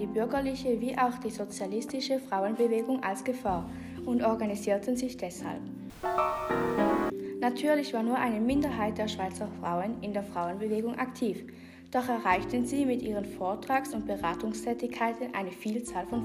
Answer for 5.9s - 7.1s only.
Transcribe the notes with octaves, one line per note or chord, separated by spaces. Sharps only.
F#4 E5 F5 A5
D#5 A#5 C#6 D6 E6
F#2 B2 E3 A#4 A5 A#6
G#3 C#4 E4 G4 D#5
A2 C4 D4 F#4